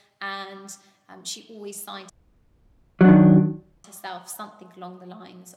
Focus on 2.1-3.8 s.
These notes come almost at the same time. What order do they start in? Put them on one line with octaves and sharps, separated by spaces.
F#3 D4 D#3